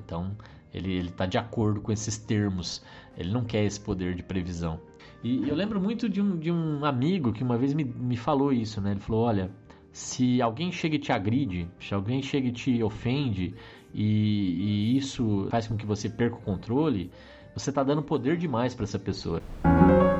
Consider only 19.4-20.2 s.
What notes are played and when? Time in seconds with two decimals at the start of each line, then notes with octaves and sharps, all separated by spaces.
19.64 E2 C#4
19.77 F#3 C#4
19.89 C5
20.00 C#5